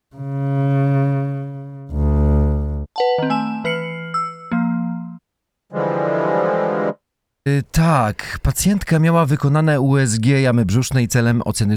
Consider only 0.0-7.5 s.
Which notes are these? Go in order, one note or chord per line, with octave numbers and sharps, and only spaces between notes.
C#3
D2
B4 F#5 A5
D#3 C4
A3 G#5 E6 E7
E3 B4 F6 C7 C#7 F#7
E6
F3 A#3
D3 E3 F3 G3 G#3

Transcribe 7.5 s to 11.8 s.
tak, pacjentka miała wykonane USG jamy brzusznej celem oceny